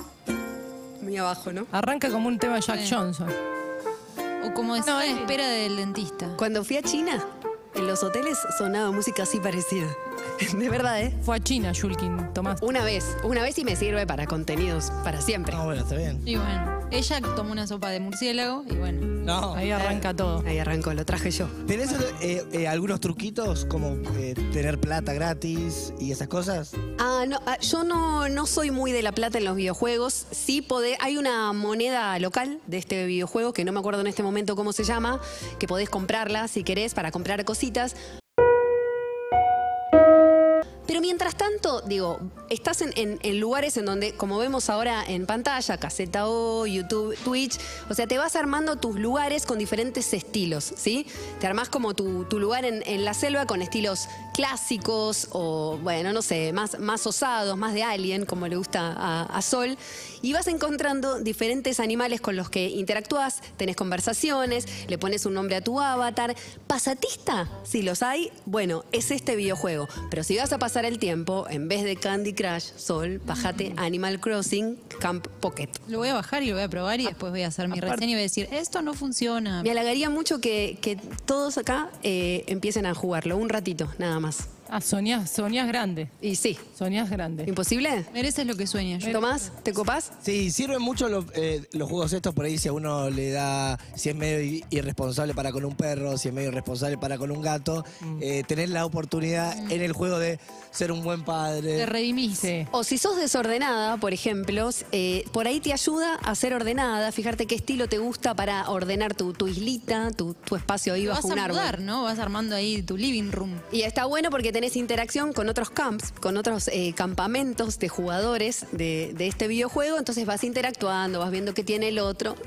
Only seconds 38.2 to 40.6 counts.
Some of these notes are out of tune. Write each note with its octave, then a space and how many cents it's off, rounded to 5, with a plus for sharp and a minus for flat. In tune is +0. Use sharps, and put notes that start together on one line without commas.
B4 -40
F#5 -25
D#4 +40